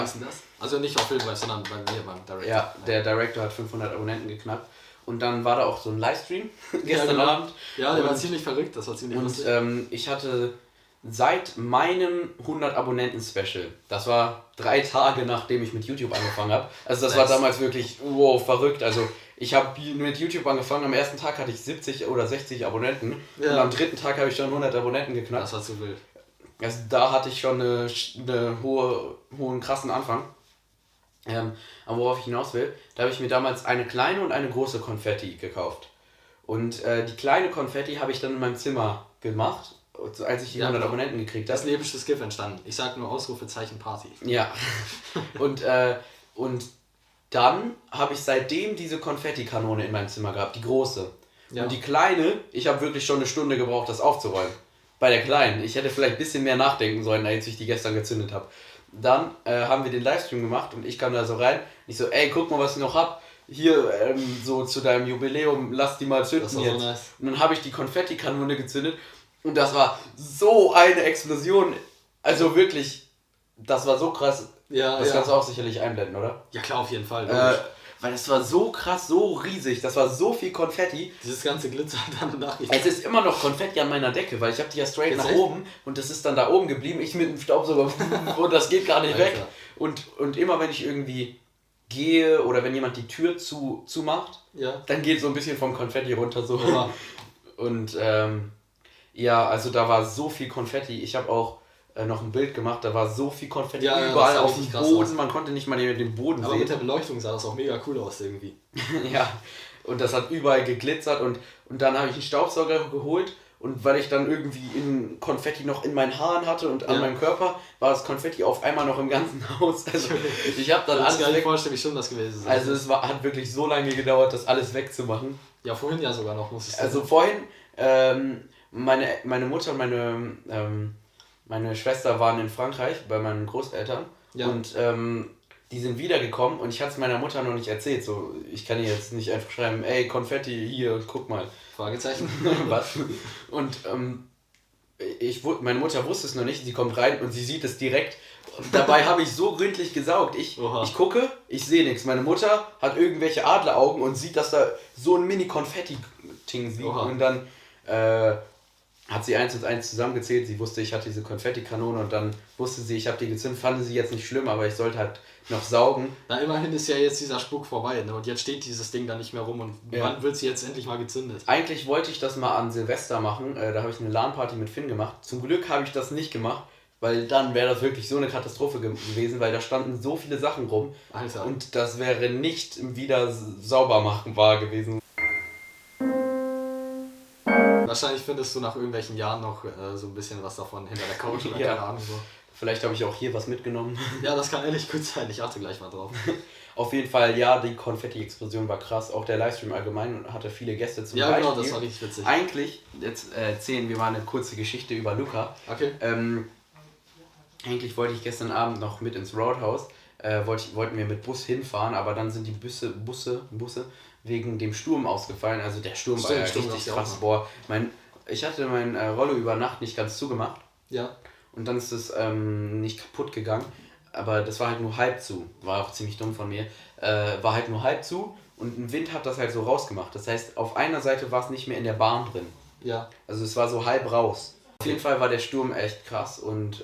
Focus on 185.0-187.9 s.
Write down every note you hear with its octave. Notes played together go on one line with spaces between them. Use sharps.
C7
C4
G#3 A#3 C#4 G6 C#7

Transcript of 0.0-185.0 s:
ist denn das? Also nicht auf Filmweb, sondern bei mir beim Director. Ja, der Director hat 500 Abonnenten geknackt. Und dann war da auch so ein Livestream gestern ja, genau. Abend. Ja, der und, war ziemlich verrückt, das war ziemlich Und ähm, ich hatte seit meinem 100 Abonnenten-Special, das war drei Tage nachdem ich mit YouTube angefangen habe. Also das nice. war damals wirklich, wow, verrückt. Also ich habe mit YouTube angefangen, am ersten Tag hatte ich 70 oder 60 Abonnenten ja. und am dritten Tag habe ich dann 100 Abonnenten geknackt. Das war zu wild. Also da hatte ich schon eine, eine hohe, hohen krassen Anfang. Ähm, aber worauf ich hinaus will, da habe ich mir damals eine kleine und eine große Konfetti gekauft. Und äh, die kleine Konfetti habe ich dann in meinem Zimmer gemacht als ich die 100 ja, Abonnenten gekriegt habe. Das lebenstes GIF entstanden. Ich sag nur Ausrufezeichen Party. Ja. und, äh, und dann habe ich seitdem diese Konfettikanone in meinem Zimmer gehabt, die große. Ja. Und die kleine, ich habe wirklich schon eine Stunde gebraucht, das aufzuräumen. Bei der kleinen. Ich hätte vielleicht ein bisschen mehr nachdenken sollen, als ich die gestern gezündet habe. Dann äh, haben wir den Livestream gemacht und ich kam da so rein. Ich so, ey, guck mal, was ich noch hab. Hier, ähm, so zu deinem Jubiläum, lass die mal zünden jetzt. So nice. Und dann habe ich die Konfettikanone gezündet und das war so eine Explosion. Also wirklich, das war so krass. Ja, das ja. kannst du auch sicherlich einblenden, oder? Ja, klar, auf jeden Fall. Äh, weil es war so krass, so riesig, das war so viel Konfetti. Dieses ganze Glitzer dann nach. Es ist immer noch Konfetti an meiner Decke, weil ich habe die ja straight Jetzt nach echt? oben und das ist dann da oben geblieben. Ich mit dem Staubsauger und das geht gar nicht Alter. weg. Und, und immer wenn ich irgendwie gehe oder wenn jemand die Tür zu, zumacht, ja. dann geht so ein bisschen vom Konfetti runter so. Und ähm, ja, also da war so viel Konfetti. Ich habe auch noch ein Bild gemacht, da war so viel Konfetti ja, überall auf dem Boden, aus. man konnte nicht mal den Boden Aber sehen. Aber mit der Beleuchtung sah das auch mega cool aus irgendwie. ja, und das hat überall geglitzert und, und dann habe ich einen Staubsauger geholt und weil ich dann irgendwie in Konfetti noch in meinen Haaren hatte und an ja. meinem Körper, war das Konfetti auf einmal noch im ganzen Haus. Also ich habe dann alles. Ich kann mir vorstellen, wie schlimm das gewesen ist. Also es war, hat wirklich so lange gedauert, das alles wegzumachen. Ja, vorhin ja sogar noch, muss ich sagen. Also vorhin, ähm, meine, meine Mutter und meine ähm, meine Schwester waren in Frankreich bei meinen Großeltern ja. und ähm, die sind wiedergekommen und ich hatte es meiner Mutter noch nicht erzählt. So, ich kann ihr jetzt nicht einfach schreiben, ey, Konfetti, hier, guck mal. Fragezeichen. Was? Und ähm, ich, meine Mutter wusste es noch nicht, sie kommt rein und sie sieht es direkt. Dabei habe ich so gründlich gesaugt. Ich, ich gucke, ich sehe nichts. Meine Mutter hat irgendwelche Adleraugen und sieht, dass da so ein Mini-Konfetti-Ting sieht. Oha. Und dann äh, hat sie eins und eins zusammengezählt. Sie wusste, ich hatte diese Konfettikanone und dann wusste sie, ich habe die gezündet. Fand sie jetzt nicht schlimm, aber ich sollte halt noch saugen. Na, immerhin ist ja jetzt dieser Spuk vorbei ne? und jetzt steht dieses Ding da nicht mehr rum und ja. wann wird sie jetzt endlich mal gezündet? Eigentlich wollte ich das mal an Silvester machen. Äh, da habe ich eine LAN-Party mit Finn gemacht. Zum Glück habe ich das nicht gemacht, weil dann wäre das wirklich so eine Katastrophe gewesen, weil da standen so viele Sachen rum. Alter. Und das wäre nicht wieder sauber machbar gewesen.